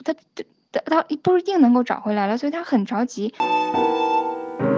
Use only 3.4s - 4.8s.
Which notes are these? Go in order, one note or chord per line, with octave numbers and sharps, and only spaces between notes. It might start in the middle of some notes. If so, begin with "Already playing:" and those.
Already playing: F#3 B3 D#4 A5
B3 E4 G4 A#4 A5
C3 D#3 G#3 C#4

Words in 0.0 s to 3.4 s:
她她她不一定能够找回来了，所以她很着急。